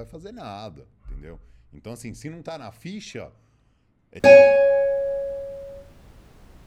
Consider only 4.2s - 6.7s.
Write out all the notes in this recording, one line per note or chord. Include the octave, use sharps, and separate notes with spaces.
C#5 G#5